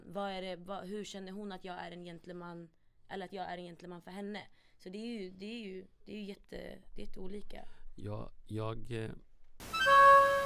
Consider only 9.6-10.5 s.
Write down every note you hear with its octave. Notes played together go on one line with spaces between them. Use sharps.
E6
G6
C#5